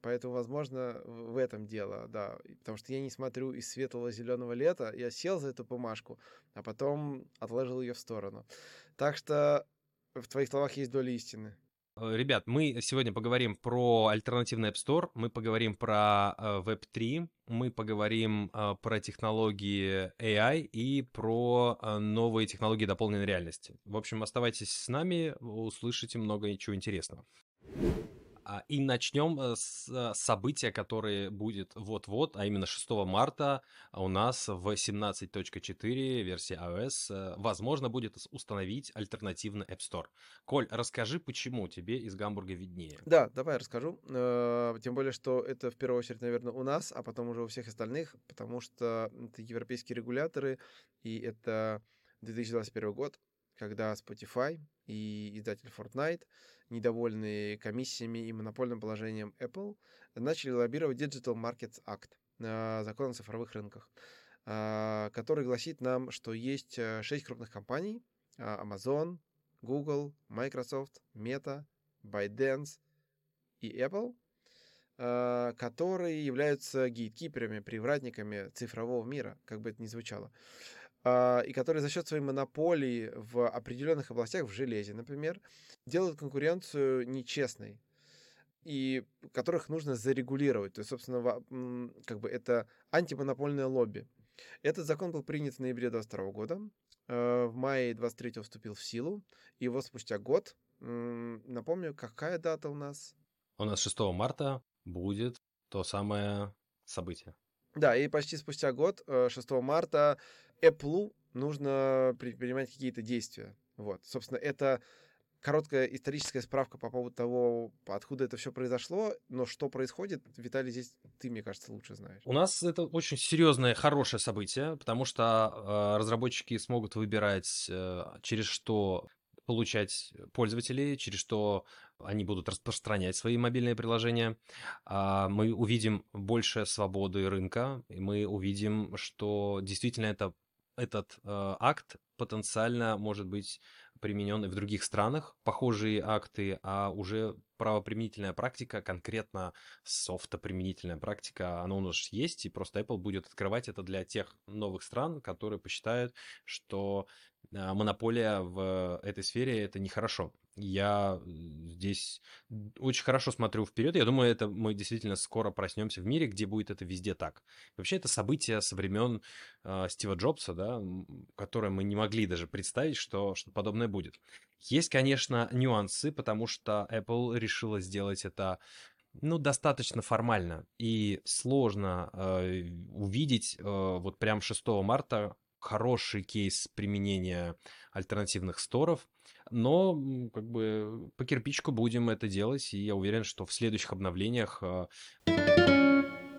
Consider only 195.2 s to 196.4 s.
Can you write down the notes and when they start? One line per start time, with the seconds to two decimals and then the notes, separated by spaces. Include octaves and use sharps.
195.27 E4
195.37 D4
195.47 D5
195.57 F4
195.67 C#4